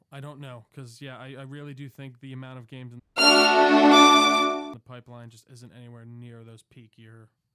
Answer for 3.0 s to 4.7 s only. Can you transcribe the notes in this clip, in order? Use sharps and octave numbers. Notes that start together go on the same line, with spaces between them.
A3 D4 F#4 F6
D6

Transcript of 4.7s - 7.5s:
the pipeline just isn't anywhere near those peak year